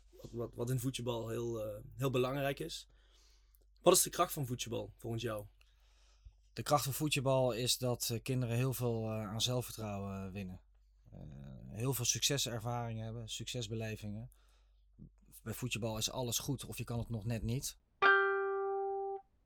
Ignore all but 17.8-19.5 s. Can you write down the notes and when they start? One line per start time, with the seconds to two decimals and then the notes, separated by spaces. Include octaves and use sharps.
18.02 G4 F6 G6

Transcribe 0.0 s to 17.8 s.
wat, wat, in voetbal heel, eh, heel belangrijk is. Wat is de kracht van voetbal volgens jou? De kracht van voetbal is dat eh, kinderen heel veel aan zelfvertrouwen winnen. Heel veel succeservaringen hebben, succesbelevingen. Bij voetbal is alles goed of je kan het nog net niet.